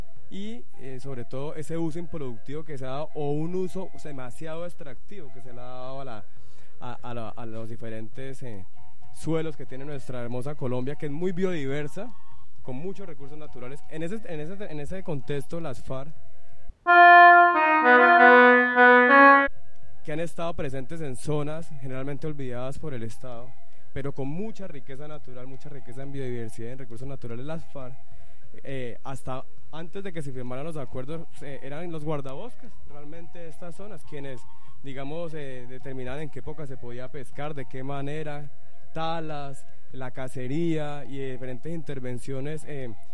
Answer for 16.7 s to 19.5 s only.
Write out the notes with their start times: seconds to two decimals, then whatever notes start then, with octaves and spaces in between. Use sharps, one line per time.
16.88 F4
17.55 D#4
17.83 B3
17.98 F4
18.19 B3
18.77 B3
19.09 C#4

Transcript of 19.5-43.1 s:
que han estado presentes en zonas generalmente olvidadas por el Estado, pero con mucha riqueza natural, mucha riqueza en biodiversidad en recursos naturales, las FARC, eh, hasta antes de que se firmaran los acuerdos, eh, eran los guardabosques realmente estas zonas, quienes, digamos, eh, determinaban en qué época se podía pescar, de qué manera, talas, la cacería y diferentes intervenciones en